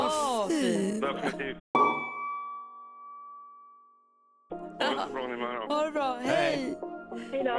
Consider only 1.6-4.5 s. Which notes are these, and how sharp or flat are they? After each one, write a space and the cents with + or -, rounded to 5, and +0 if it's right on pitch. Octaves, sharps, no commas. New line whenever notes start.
D6 -35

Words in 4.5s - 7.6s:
Ha det så bra ni med då. Ha det bra, hej! Hej då.